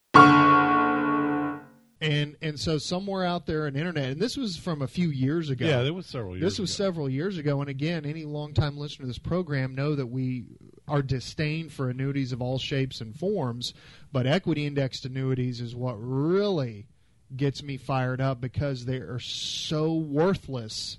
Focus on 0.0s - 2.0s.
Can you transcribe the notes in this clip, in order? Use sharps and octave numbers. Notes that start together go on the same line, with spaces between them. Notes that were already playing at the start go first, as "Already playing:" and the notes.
F#1 D3 C#6 F6